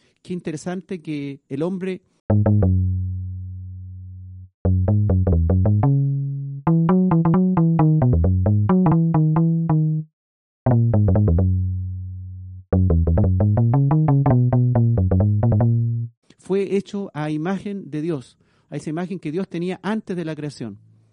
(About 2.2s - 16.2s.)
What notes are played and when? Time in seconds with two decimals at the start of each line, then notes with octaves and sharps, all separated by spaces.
2.30 G#2
2.46 G#2
2.62 F#2
4.65 F#2
4.88 G#2
5.10 F#2
5.27 F#2
5.32 E2
5.50 F#2
5.66 G#2
5.83 C#3
6.67 E3
6.89 F#3
7.11 E3
7.25 E3
7.34 F#3
7.57 E3
7.79 D#3
8.02 B2
8.13 E2
8.24 F#2
8.46 G#2
8.69 F#3
8.86 D#3
8.92 E3
9.14 D#3
9.36 E3
9.69 D#3
10.66 B2
10.71 A#2
10.94 G#2
11.08 F#2
11.15 G#2
11.28 E2
11.38 F#2
12.73 F#2
12.90 E2
13.07 E2
13.18 G#2
13.24 F#2
13.40 G#2
13.57 A#2
13.74 C#3
13.91 D#3
14.08 C#3
14.26 C#3
14.30 B2
14.53 B2
14.75 A#2
14.98 F#2
15.11 F#2
15.20 G#2
15.43 A#2
15.52 G#2
15.60 A#2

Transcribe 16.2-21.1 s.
fue hecho a imagen de Dios, a esa imagen que Dios tenía antes de la creación,